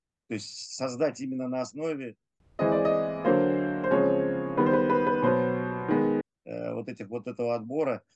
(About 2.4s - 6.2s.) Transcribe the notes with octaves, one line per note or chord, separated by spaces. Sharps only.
E3 G#3 C4 D#5
D5
D#5
D3 F#3 A#3 C5
C5
C#3 F3 G#3 C4 C#5
D#3 G3 B3 B4
C5
B4
B4
B4
B2 F#3 B3 C5
D#3 G#3 B3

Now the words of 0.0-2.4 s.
То есть создать именно на основе